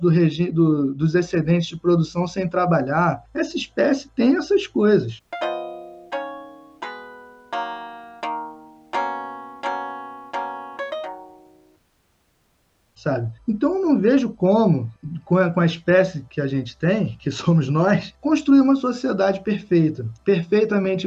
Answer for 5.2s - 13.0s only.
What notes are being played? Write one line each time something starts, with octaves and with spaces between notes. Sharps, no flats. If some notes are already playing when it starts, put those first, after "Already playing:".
F5
F3 B3 B4 D#5
D#3 A#3 C#4 C#5
B2 G#3 B3 B4
D#3 F#3 A#3
D#3 A#3
B2 A#3 C#4
B2 A#3 C#4
B2 A#3 C#4
C#5
D#5
D#3 F#3